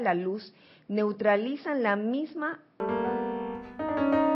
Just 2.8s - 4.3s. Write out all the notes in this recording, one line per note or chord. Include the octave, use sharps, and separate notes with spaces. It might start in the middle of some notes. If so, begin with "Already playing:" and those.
Already playing: G3 A3
A#3
B3
D#4
D4
C#4
D#4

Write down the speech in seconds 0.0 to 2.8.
a la luz, neutralizan la misma